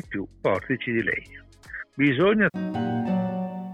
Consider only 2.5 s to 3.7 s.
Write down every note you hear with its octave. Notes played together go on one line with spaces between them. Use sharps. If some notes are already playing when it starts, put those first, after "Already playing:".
F#3 D#4
A#2 G4 F#5
F#3 D5 F#5 A5